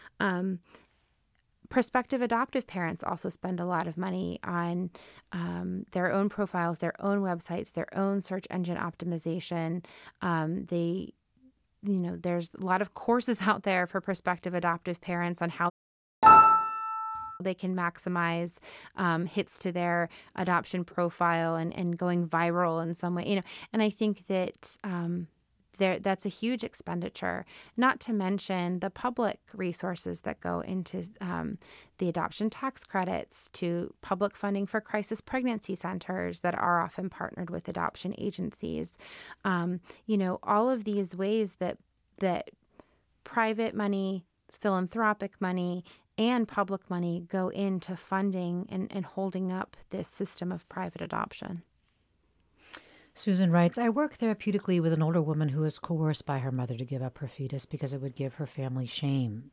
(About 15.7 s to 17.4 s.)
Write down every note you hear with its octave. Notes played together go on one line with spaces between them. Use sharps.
A5 E6